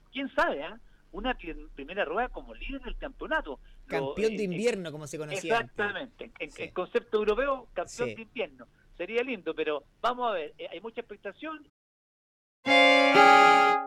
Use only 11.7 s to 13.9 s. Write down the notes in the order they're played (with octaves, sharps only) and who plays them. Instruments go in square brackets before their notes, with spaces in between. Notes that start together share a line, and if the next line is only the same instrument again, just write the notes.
[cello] C#4 D5 [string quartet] C5 F5
[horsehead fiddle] G#4 [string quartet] G5 F6